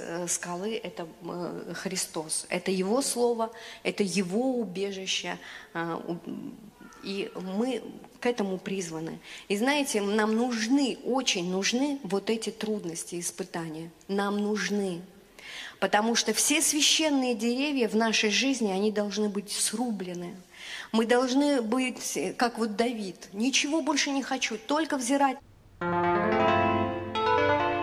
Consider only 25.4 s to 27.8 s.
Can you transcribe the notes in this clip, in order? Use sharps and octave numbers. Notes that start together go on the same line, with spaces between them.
F3
F3
F3
G#3
A3
C4
E4
F4
A4
B4
D4
D4
F4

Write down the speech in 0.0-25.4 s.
э, скалы– это э, Христос. Это Его Слово, это Его убежище. И мы к этому призваны. И знаете, нам нужны, очень нужны вот эти трудности, испытания. Нам нужны. Потому что все священные деревья в нашей жизни, они должны быть срублены. Мы должны быть, как вот Давид, ничего больше не хочу, только взирать